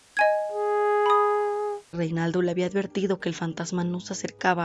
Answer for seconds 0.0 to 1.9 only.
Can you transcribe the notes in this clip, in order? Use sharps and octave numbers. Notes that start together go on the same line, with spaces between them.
D#5 G#5 G#6
G#4
B5 D#6